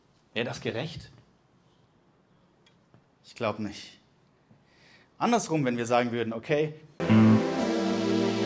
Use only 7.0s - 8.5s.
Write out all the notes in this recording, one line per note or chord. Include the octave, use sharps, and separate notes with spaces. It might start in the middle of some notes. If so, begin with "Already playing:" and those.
Already playing: F2 E3 G3 C4
A2
A2 G3 A#3 E4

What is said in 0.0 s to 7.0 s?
Wäre das gerecht? Ich glaube nicht. Andersrum, wenn wir sagen würden, okay,